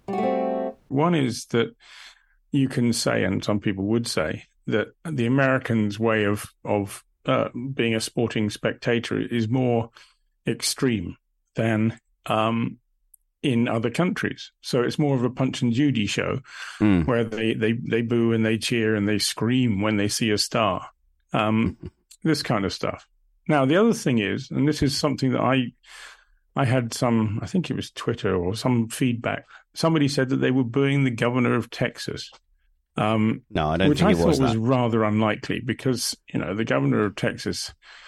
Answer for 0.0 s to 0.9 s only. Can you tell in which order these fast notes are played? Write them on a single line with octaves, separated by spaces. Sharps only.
G3 F#4 A3 C4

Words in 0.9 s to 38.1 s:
One is that you can say, and some people would say, that the Americans' way of of uh, being a sporting spectator is more extreme than um, in other countries. So it's more of a punch and Judy show mm. where they, they, they boo and they cheer and they scream when they see a star. Um, this kind of stuff. Now, the other thing is, and this is something that I, I had some, I think it was Twitter or some feedback. Somebody said that they were booing the governor of Texas. Um, no, I don't which think I it was thought that. was rather unlikely because you know the governor of Texas